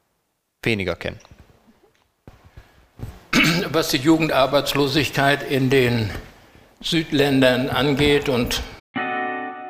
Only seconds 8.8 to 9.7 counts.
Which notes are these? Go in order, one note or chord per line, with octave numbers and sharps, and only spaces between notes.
C4 D4 F#4 A4 D#5